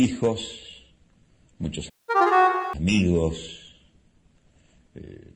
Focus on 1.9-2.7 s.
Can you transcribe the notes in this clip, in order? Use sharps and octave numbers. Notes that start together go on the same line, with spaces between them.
A#4
G4
F4
G#4
F#4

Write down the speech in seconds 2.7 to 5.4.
amigos, eh,